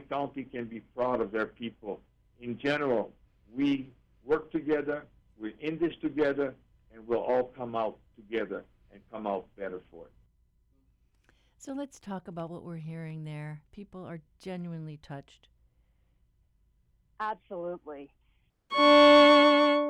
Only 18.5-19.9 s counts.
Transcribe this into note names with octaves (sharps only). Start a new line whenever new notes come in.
D4 C#6